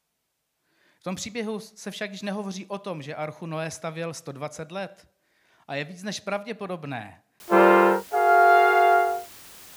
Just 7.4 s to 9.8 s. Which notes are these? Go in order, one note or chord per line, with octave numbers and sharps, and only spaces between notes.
G3 F4 A4 A#4 C5 D5
F#4 G#4 A#4 F5